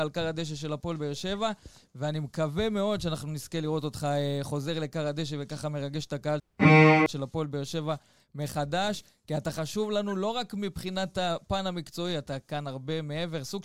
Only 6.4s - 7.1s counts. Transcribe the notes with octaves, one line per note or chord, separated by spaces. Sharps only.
D#3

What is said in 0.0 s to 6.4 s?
על קר הדשא של הפועל באר שבע, ואני מקווה מאוד שאנחנו נזכה לראות אותך אה, חוזר לקר הדשא וככה מרגש את הקהל